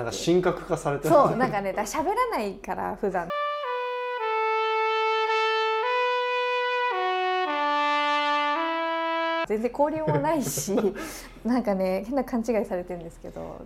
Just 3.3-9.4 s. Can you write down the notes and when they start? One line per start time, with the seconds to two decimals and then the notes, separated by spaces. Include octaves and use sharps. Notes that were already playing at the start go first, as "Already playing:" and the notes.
Already playing: D5
3.64 B4
4.19 A4
5.28 A4
5.83 B4
6.92 F#4
7.46 D4
8.56 E4